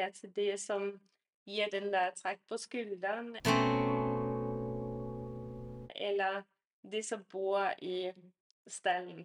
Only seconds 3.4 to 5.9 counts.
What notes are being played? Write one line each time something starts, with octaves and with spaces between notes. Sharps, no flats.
B2 A3 C4 C#4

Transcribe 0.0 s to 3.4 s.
jeg til det som gir den der trekk på skulderen,